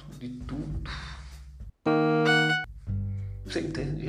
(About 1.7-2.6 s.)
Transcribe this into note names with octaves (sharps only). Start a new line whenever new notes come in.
D#3 A#3
F#5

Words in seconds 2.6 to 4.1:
Você entende?